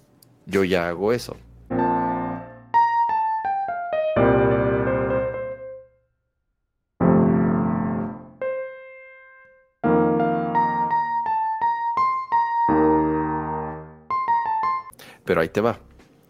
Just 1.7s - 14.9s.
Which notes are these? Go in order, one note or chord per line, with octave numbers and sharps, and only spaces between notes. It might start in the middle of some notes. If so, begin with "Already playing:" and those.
Already playing: A#1 A#2 F3 C4
A5
A#5
A5
G5
F5
D#5
C2 A#2 G3 C4 D5
D5
C5
C5
C5
G1 F2 C3 F3 A3
C5
F2 D#3 A#3 F5
F5
A#5
A#5
A5
A#5
C6
A#5
D#2 D#3 A#3
C6
A#5
A5
C6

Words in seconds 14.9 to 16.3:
Pero ahí te va.